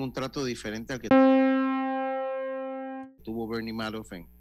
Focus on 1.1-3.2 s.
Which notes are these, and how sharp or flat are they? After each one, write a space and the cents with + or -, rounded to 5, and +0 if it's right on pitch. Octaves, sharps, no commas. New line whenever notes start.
C4 +20